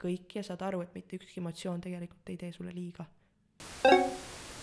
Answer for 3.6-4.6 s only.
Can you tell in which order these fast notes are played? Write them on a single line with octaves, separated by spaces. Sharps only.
C4 C#4 F#4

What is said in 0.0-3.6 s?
kõiki ja saad aru, et mitte ükski emotsioon tegelikult ei tee sulle liiga